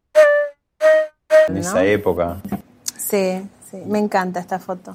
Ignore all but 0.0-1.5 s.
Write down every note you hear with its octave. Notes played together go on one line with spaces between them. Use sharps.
D#5
D5
D#5
D#5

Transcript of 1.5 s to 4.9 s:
en ¿no? esa época. Sí, sí, me encanta esta foto.